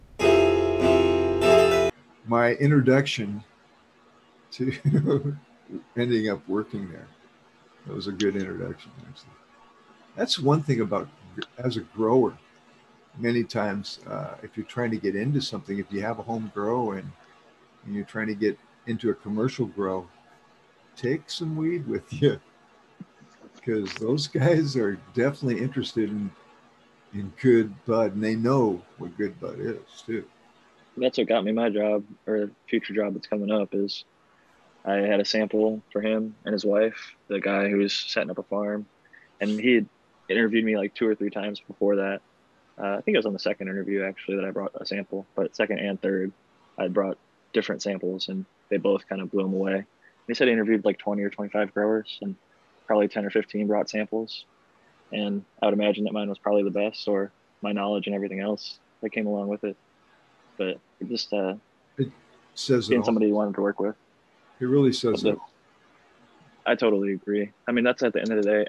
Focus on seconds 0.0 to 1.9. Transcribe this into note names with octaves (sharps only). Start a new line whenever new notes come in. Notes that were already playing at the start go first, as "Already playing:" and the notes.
F2 C3 E3 G#4
F2 C3 E3
F2 C3 E3 A4
G#4
A4
B4